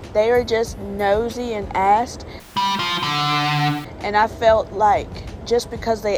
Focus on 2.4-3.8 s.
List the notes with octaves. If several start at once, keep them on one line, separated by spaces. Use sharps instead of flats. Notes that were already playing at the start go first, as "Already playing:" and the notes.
G3
F3
D3